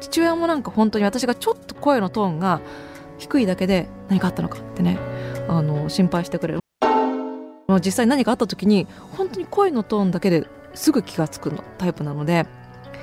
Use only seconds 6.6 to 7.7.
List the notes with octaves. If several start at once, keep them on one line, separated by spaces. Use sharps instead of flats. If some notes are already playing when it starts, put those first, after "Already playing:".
C4 D#4 A4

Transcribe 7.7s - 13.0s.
もう実際何かあった時に本当に声のトーンだけですぐ気が付くのタイプなので